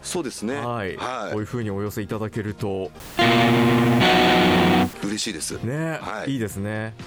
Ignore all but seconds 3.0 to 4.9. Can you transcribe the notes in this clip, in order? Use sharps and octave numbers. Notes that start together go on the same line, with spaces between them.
B2 A#3 F4
F#2 F3 B3 D#4 F#4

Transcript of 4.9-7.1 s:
嬉しいです。ね、はい。い、いですね。